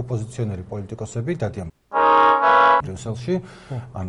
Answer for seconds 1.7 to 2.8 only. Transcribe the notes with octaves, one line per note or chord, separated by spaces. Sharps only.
G#3 C#4 D#4 A#4
A#3 C#4 B4 E5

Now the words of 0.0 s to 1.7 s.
ოპოზიციონერი პოლიტიკოსები დადიან